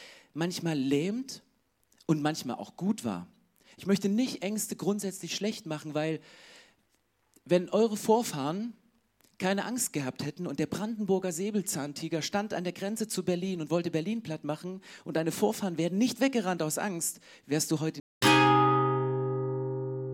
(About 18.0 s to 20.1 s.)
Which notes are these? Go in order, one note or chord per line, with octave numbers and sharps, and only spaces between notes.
C3 D#4 G#4 G#5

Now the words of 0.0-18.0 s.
manchmal lähmt und manchmal auch gut war. Ich möchte nicht Ängste grundsätzlich schlecht machen, weil wenn eure Vorfahren keine Angst gehabt hätten und der Brandenburger Säbelzahntiger stand an der Grenze zu Berlin und wollte Berlin platt machen und deine Vorfahren wären nicht weggerannt aus Angst, wärst du heute